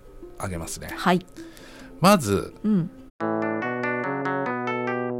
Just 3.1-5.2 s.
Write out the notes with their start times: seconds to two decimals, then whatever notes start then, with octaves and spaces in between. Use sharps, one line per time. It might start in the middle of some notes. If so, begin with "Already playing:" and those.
3.20 A2 E3
3.42 D4
3.62 B2 F#4
3.83 D4
4.04 C#3 F#3
4.25 F#3
4.46 B2 B3
4.67 A4
4.87 G4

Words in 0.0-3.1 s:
挙げますね、はい、まずうん、